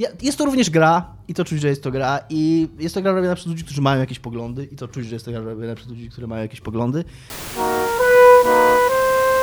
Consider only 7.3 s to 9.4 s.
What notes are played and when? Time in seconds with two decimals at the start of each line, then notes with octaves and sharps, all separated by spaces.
7.55 A#3 D#4 F#4 A#4
7.99 B4
8.43 A#3 D#4 F#4 B4
8.88 C5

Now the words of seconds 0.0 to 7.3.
jest to również gra i to czuć, że jest to gra i jest to gra robiona przez ludzi, którzy mają jakieś poglądy i to czuć, że jest to gra robiona przez ludzi, którzy mają jakieś poglądy.